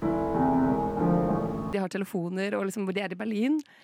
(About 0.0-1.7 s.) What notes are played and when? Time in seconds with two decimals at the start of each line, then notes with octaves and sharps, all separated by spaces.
0.02 F1 E4
0.34 E2 C3
0.66 E1
0.97 D2 D3 F3
1.29 A1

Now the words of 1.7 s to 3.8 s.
de har telefoner, og liksom hvor de er i Berlin.